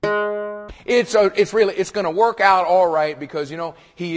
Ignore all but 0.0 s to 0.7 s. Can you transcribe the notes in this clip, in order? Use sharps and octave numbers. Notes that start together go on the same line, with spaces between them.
G#3